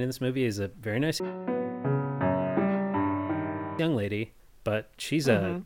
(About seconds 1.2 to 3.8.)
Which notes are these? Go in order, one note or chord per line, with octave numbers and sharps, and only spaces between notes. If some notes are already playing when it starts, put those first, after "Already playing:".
Already playing: F#3
B3
C#3
F#2
G3
G2
D#3